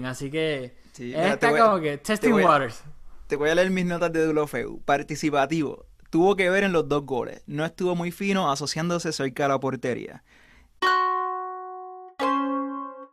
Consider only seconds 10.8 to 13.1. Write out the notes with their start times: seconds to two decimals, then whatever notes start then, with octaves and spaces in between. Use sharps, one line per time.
10.82 F#4 C6 F#6
12.19 C#4 C5 C6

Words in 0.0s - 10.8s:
Así que Sí, mira, está voy a- como que te testing a- waters. Te voy a leer mis notas de Deulofeu. Participativo. Tuvo que ver en los dos goles. No estuvo muy fino asociándose cerca de la portería.